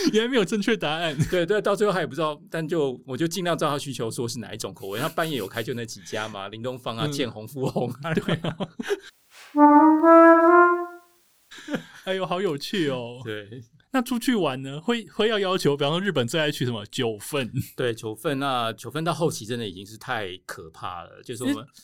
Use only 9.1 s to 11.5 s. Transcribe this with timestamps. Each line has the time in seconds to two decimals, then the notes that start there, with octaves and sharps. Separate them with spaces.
9.55 D4
9.69 D4
9.78 D#4
10.01 E4
10.40 E4
10.48 F4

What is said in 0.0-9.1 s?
原来没有正确答案。对对，到最后他也不知道，但就我就尽量照他需求说是哪一种口味。他半夜有开就那几家嘛，林东方啊、嗯建宏、富宏啊，对啊